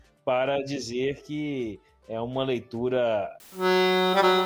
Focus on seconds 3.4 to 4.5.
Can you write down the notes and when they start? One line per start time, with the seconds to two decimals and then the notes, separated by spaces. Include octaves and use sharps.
3.55 F#3
4.15 G3
4.23 F#3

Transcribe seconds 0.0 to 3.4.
para dizer que é uma leitura